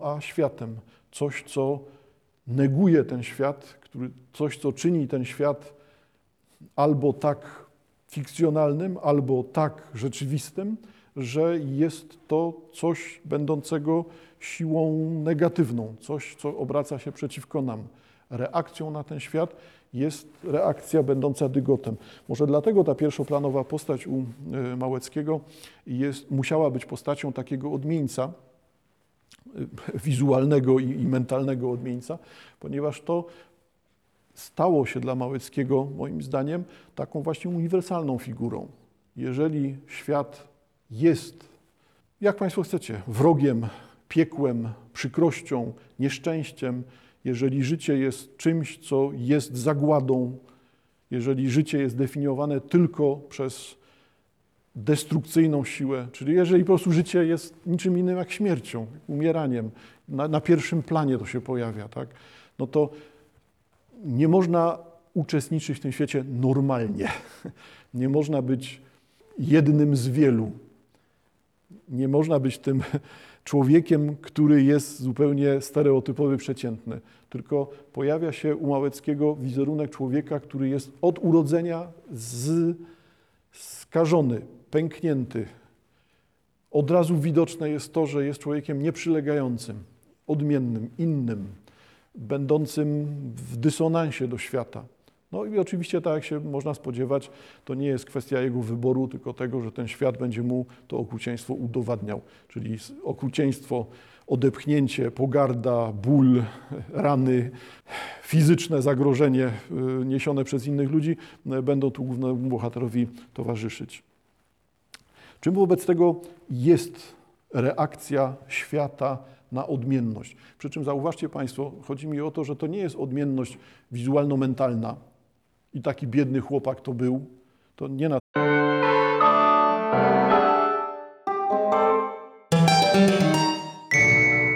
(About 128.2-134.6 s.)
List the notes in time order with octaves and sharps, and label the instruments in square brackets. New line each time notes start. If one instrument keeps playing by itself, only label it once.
[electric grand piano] D3 [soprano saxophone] C5 [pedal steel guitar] F#5
[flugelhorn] A4 [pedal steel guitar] B4 C#5 B5
[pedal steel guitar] F#3 D6 D#6 [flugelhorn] A3 [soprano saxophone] D4
[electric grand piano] C2 C3 [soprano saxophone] B3 [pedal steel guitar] A#4
[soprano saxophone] D4 [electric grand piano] G4 G#4 F#5 [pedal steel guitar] E5 G#5 E6
[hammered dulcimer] G4
G#3 C4
A4 C5 D5 G5
[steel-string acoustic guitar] E3
G5
A#2
G3
F#3
D#3
A#5
[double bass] B1 D3 [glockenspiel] B6 C#7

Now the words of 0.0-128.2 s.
a światem. Coś, co neguje ten świat, który, coś, co czyni ten świat albo tak fikcjonalnym, albo tak rzeczywistym, że jest to coś będącego siłą negatywną, coś, co obraca się przeciwko nam. Reakcją na ten świat jest reakcja będąca dygotem. Może dlatego ta pierwszoplanowa postać u e, Małeckiego jest, musiała być postacią takiego odmieńca, e, wizualnego i, mentalnego odmieńca, ponieważ to stało się dla Małeckiego, moim zdaniem, taką właśnie uniwersalną figurą. Jeżeli świat jest, jak Państwo chcecie, wrogiem, piekłem, przykrością, nieszczęściem, jeżeli życie jest czymś, co jest zagładą, jeżeli życie jest definiowane tylko przez destrukcyjną siłę, czyli jeżeli po prostu życie jest niczym innym jak śmiercią, umieraniem, na, na pierwszym planie to się pojawia, tak? no to nie można uczestniczyć w tym świecie normalnie. Nie można być jednym z wielu. Nie można być tym człowiekiem, który jest zupełnie stereotypowy, przeciętny. Tylko pojawia się u Małeckiego wizerunek człowieka, który jest od urodzenia z, skażony, pęknięty. Od razu widoczne jest to, że jest człowiekiem nieprzylegającym, odmiennym, innym, będącym w dysonansie do świata. No i oczywiście, tak jak się można spodziewać, to nie jest kwestia jego wyboru, tylko tego, że ten świat będzie mu to okrucieństwo udowadniał. Czyli okrucieństwo, odepchnięcie, pogarda, ból, rany, fizyczne zagrożenie y, niesione przez innych ludzi y, będą tu głównemu bohaterowi towarzyszyć. Czym wobec tego jest reakcja świata na odmienność? Przy czym zauważcie Państwo, chodzi mi o to, że to nie jest odmienność wizualno-mentalna, i taki biedny chłopak to był. To nie na